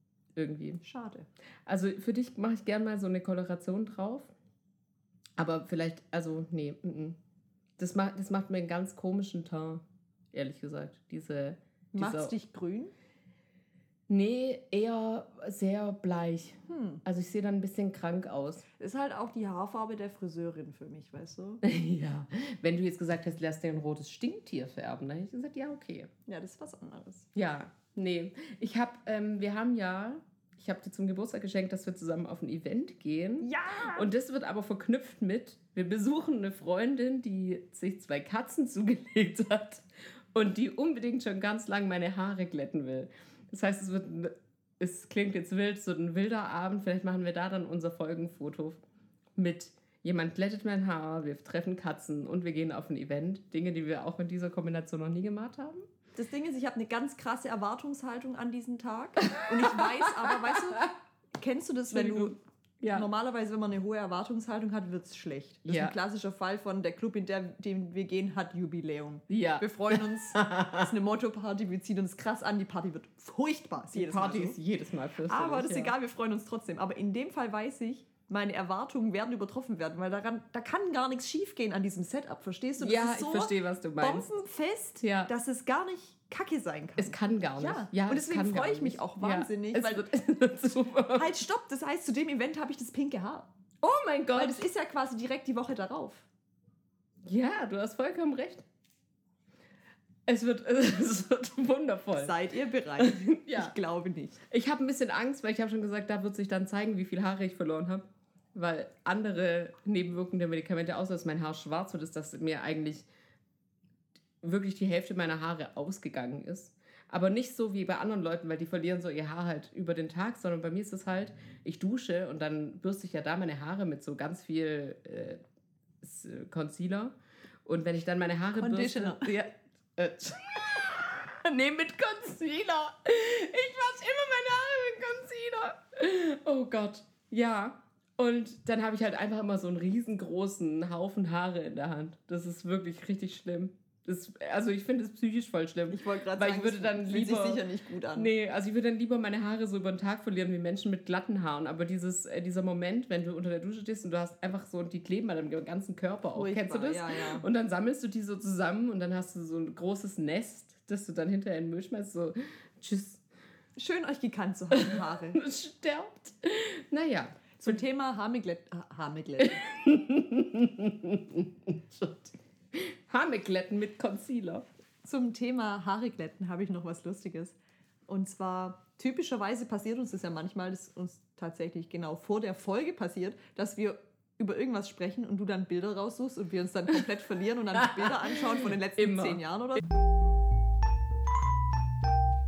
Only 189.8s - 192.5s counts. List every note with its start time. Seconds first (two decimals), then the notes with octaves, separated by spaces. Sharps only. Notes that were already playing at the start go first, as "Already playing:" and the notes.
Already playing: E3
189.91 A1 G5
190.21 A1
190.52 A2
190.82 C2 A5
191.12 C2
191.27 B5
191.35 C6
191.43 B2 B5
191.73 B2 A5
192.03 C2 G5